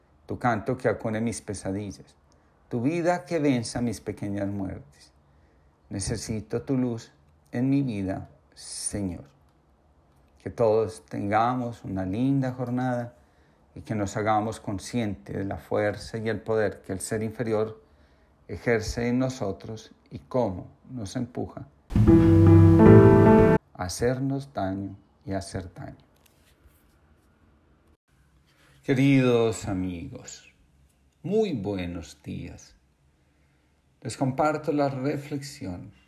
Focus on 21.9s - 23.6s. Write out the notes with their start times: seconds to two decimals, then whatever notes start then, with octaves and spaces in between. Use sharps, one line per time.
21.96 A2
22.07 G2 E3
22.46 E3
22.79 A3
22.86 A2 G3
23.12 D3
23.26 A3
23.38 E3